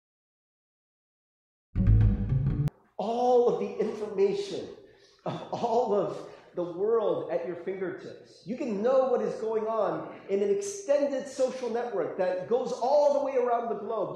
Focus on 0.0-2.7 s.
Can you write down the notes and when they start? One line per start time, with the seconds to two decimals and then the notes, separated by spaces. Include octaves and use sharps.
1.75 G#1 F#3
1.87 G#1
2.01 G2 G#3
2.29 C3
2.46 D3 B3